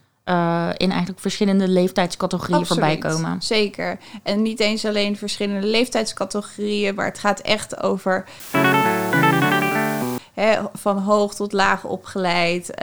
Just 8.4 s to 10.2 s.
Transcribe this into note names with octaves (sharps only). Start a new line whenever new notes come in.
C#3 F#3 A3 E4
F#4
A4
A2 F#3 A3
C#3 E3 G3 B4
A4
G4
D3 F#3 A3 F#4
G4
G4
D3 A3
B2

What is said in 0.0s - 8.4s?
uh, in eigenlijk verschillende leeftijdscategorieën voorbij komen. Zeker. En niet eens alleen verschillende leeftijdscategorieën, maar het gaat echt over